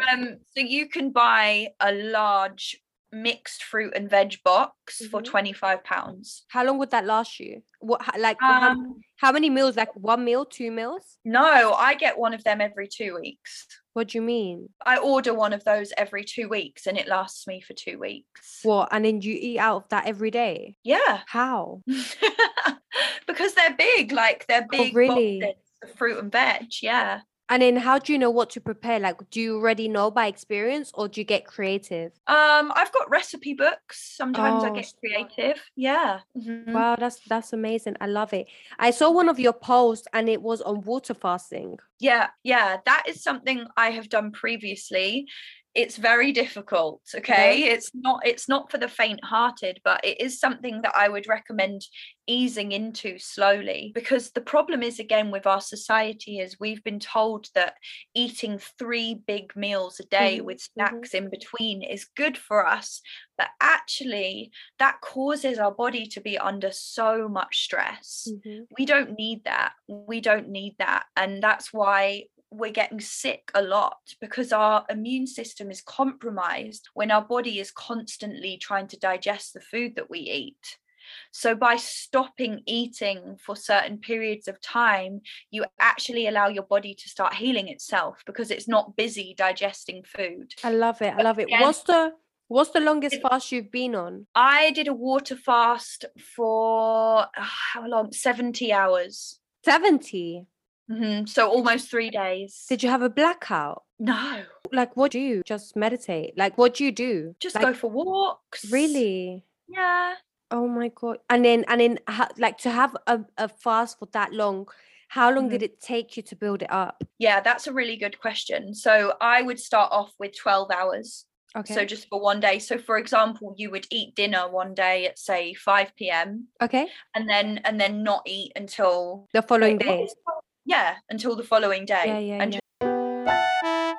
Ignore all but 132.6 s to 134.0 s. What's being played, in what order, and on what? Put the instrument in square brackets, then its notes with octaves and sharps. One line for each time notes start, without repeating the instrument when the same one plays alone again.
[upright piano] B3 G4
[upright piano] E5 A5 A6 [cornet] F#5
[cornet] E4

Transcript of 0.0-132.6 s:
Um, so you can buy a large mixed fruit and veg box for Mhm. twenty five pounds. How long would that last you? What like how, Um, how many meals? Like one meal, two meals? no, I get one of them every two weeks. What do you mean? I order one of those every two weeks, and it lasts me for two weeks. What? And then you eat out of that every day? Yeah, How? because they're big, like they're big Oh, really? boxes of fruit and veg. Yeah. And then how do you know what to prepare? Like, do you already know by experience or do you get creative? Um, I've got recipe books. Sometimes I Oh, get creative. Yeah. mhm. Wow, that's that's amazing. I love it. I saw one of your posts and it was on water fasting. Yeah, yeah. That is something I have done previously. It's very difficult, okay? It's not it's not for the faint-hearted, but it is something that I would recommend easing into slowly. Because the problem is again with our society is we've been told that eating three big meals a day Mhm, with mhm. snacks in between is good for us but actually that causes our body to be under so much stress. We don't need that. We don't need that. And that's why we're getting sick a lot because our immune system is compromised when our body is constantly trying to digest the food that we eat so by stopping eating for certain periods of time you actually allow your body to start healing itself because it's not busy digesting food I love it. I love it. again- What's the what's the longest fast you've been on? i did a water fast for ah, how long 70 hours 70. Mhm, so almost three days Did you have a blackout? no Like what do you just meditate? Like what do you do? just like, go for walks Really? yeah Oh my god. And then and then ha- like to have a, a fast for that long, how long Mhm. did it take you to build it up? yeah that's a really good question so i would start off with 12 hours Okay. so just for one day so for example you would eat dinner one day at say 5 p.m okay. and then and then not eat until The following day. Yeah until the following day Yeah, yeah, and yeah.